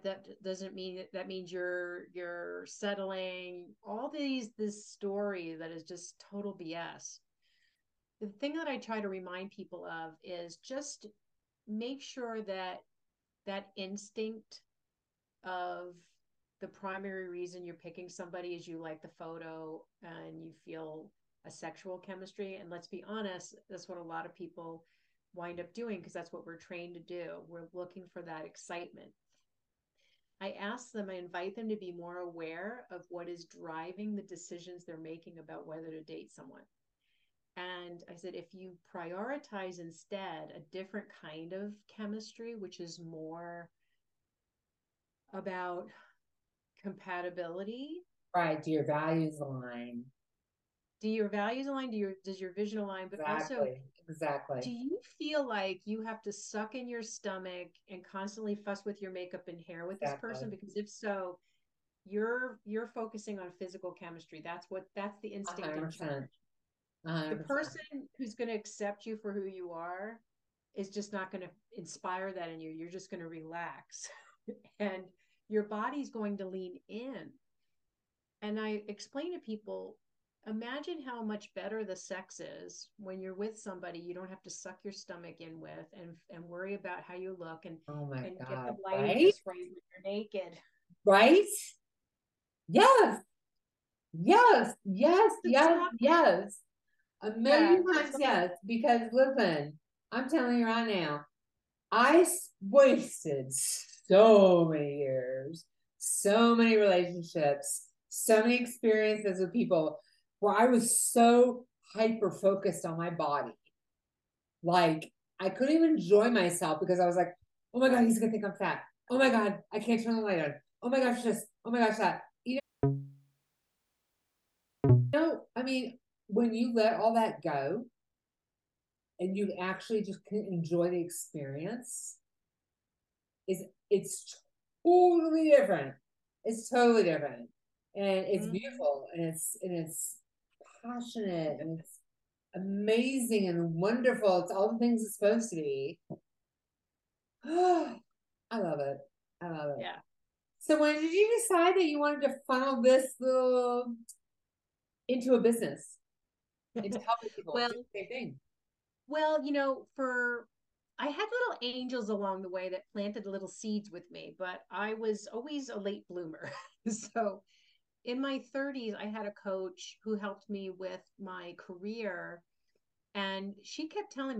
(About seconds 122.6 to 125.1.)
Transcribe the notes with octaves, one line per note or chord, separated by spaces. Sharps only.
C#3
C#3
B2